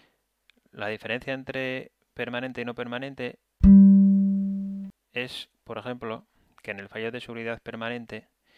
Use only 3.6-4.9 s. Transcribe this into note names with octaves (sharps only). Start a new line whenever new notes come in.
G3